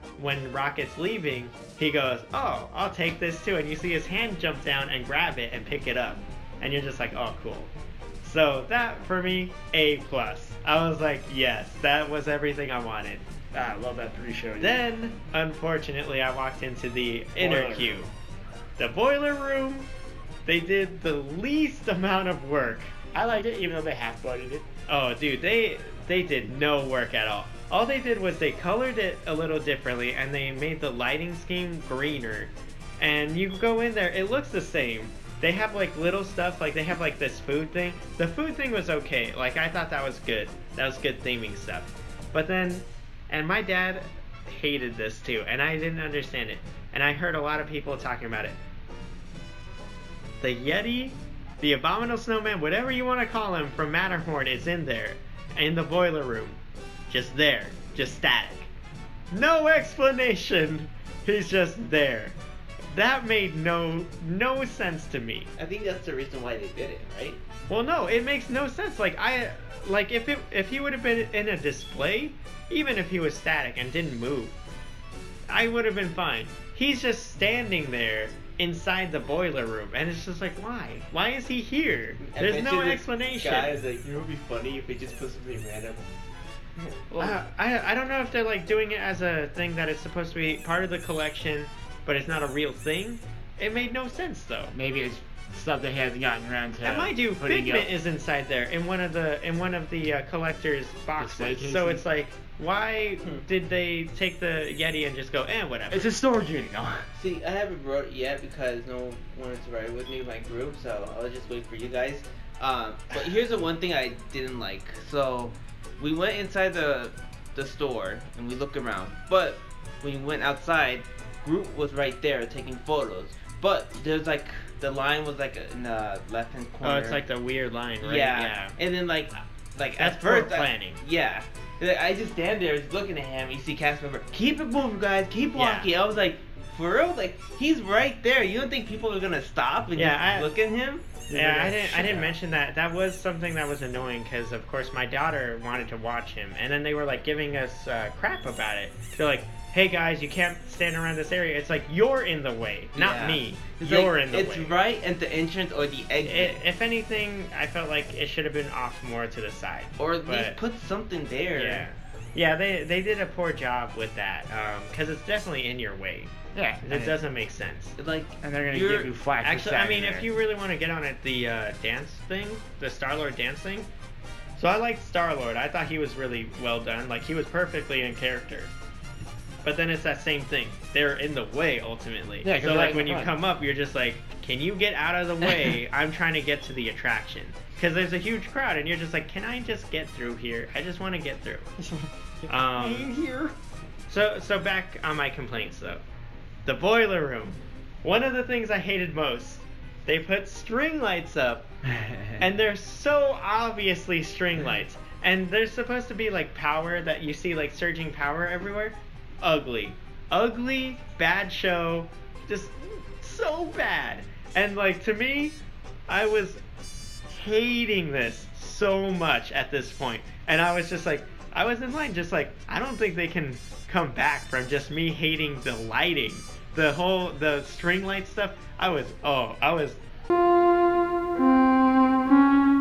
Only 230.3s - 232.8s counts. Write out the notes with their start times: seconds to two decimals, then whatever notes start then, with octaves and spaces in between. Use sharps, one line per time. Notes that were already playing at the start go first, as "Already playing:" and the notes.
Already playing: F4
231.38 C4
232.28 C#4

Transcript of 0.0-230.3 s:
when Rocket's leaving, he goes, "Oh, I'll take this too," and you see his hand jump down and grab it and pick it up, and you're just like, "Oh, cool." So that for me, A plus. I was like, yes, that was everything I wanted. Ah, I love that pre-show. Then, unfortunately, I walked into the inner Boiler queue. The boiler room, they did the least amount of work. I liked it, even though they half-blooded it. Oh, dude, they they did no work at all. All they did was they colored it a little differently and they made the lighting scheme greener. And you go in there, it looks the same. They have like little stuff, like they have like this food thing. The food thing was okay. Like I thought that was good. That was good theming stuff. But then, and my dad hated this too, and I didn't understand it. And I heard a lot of people talking about it. The Yeti, the Abominable Snowman, whatever you want to call him from Matterhorn is in there, in the boiler room. Just there, just static. No explanation He's just there. That made no no sense to me. I think that's the reason why they did it, right? Well, no, it makes no sense. Like I, like if it if he would have been in a display, even if he was static and didn't move, I would have been fine. He's just standing there inside the boiler room, and it's just like, why? Why is he here? There's no explanation. Guys, like, you know, it'd be funny if they just put something random. Uh, I I don't know if they're like doing it as a thing that it's supposed to be part of the collection, but it's not a real thing. It made no sense though. Maybe it's stuff that hasn't gotten around to. And mind you, putting Figment up. is inside there in one of the in one of the uh, collector's boxes. So it's like, why Hmm. did they take the Yeti and just go, eh, whatever? It's a storage unit. No. See, I haven't wrote it yet because no one wanted to write with me in my group, so I'll just wait for you guys. Um, but here's the one thing I didn't like. So we went inside the the store and we looked around, but when we went outside, Groot was right there taking photos. But there's like the line was like in the left hand corner. oh, it's like the weird line, right? Yeah. And then like like That's at poor first I- planning. yeah. Like, I just stand there just looking at him. You see cast member, keep it moving, guys, keep walking. Yeah. walking. I was like, for real, like he's right there. You don't think people are gonna stop and Yeah, just I- look at him? Yeah, I didn't. I didn't up. mention that. That was something that was annoying because, of course, my daughter wanted to watch him, and then they were like giving us uh, crap about it. They're like, "Hey guys, you can't stand around this area." It's like you're in the way, not Yeah. me. It's you're like, in the It's way. It's right at the entrance or the exit, I if anything, I felt like it should have been off more to the side. or at but- least put something there. Yeah, yeah, they they did a poor job with that because it's definitely in your way. Yeah. It doesn't make sense. Like And they're gonna give you flack. for Actually, I standing mean, if you really want to get on it, the uh, dance thing, the Star Lord dance thing. So I liked Star Lord. I thought he was really well done. Like he was perfectly in character. But then it's that same thing. They're in the way ultimately. Yeah, so like when you come up, you're just like, can you get out of the way? I'm trying to get to the attraction. Because there's a huge crowd, and you're just like, can I just get through here? I just want to get through. Um, here. So so back on my complaints though. The boiler room. One of the things I hated most. They put string lights up and they're so obviously string lights. And there's supposed to be like power that you see like surging power everywhere. Ugly. Ugly, bad show. Just so bad. And like to me, I was hating this so much at this point. And I was just like, I was in line just like, I don't think they can come back from just me hating the lighting. The whole, the string light stuff, I was, oh, I was